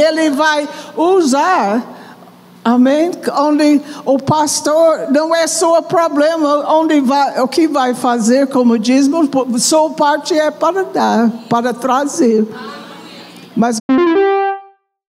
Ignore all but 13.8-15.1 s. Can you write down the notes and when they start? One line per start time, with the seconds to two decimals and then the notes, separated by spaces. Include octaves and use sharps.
13.89 C4
13.98 F4
14.06 E4
14.15 G4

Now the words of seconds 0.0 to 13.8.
Ele vai usar Amém? Onde o pastor não é só problema, onde vai, o que vai fazer, como diz, sua parte é para dar, para trazer. Mas